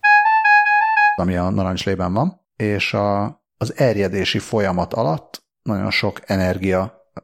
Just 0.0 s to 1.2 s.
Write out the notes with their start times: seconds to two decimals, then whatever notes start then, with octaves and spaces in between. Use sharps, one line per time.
0.04 G#5
0.25 A5
0.44 G#5
0.65 G#5
0.81 A5
0.96 G#5